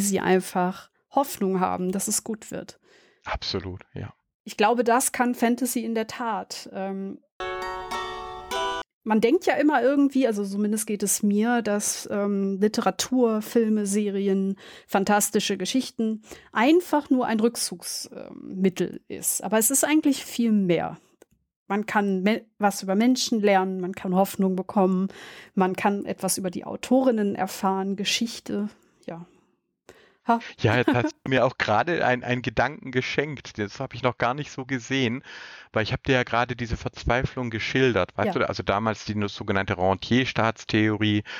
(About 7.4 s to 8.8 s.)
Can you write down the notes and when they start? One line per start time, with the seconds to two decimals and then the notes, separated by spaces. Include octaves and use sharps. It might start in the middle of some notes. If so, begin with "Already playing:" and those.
Already playing: F#4 A4 C#5
7.62 A#5
7.91 F#4 A4 D5 A#5
8.51 E4 G4 B4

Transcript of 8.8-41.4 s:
man denkt ja immer irgendwie, also zumindest geht es mir, dass ähm, Literatur, Filme, Serien, fantastische Geschichten einfach nur ein Rückzugsmittel ähm, ist. Aber es ist eigentlich viel mehr. Man kann was über Menschen lernen, man kann Hoffnung bekommen, man kann etwas über die Autorinnen erfahren, Geschichte, ja. Ja, jetzt hast du mir auch gerade einen Gedanken geschenkt. Das habe ich noch gar nicht so gesehen, weil ich habe dir ja gerade diese Verzweiflung geschildert. Weißt ja. du, also damals die sogenannte Rentier-Staatstheorie